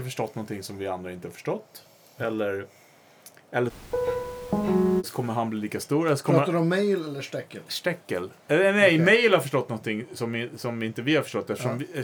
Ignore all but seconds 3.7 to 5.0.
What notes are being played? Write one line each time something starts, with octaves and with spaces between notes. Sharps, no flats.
B4
B4
G#3
F#3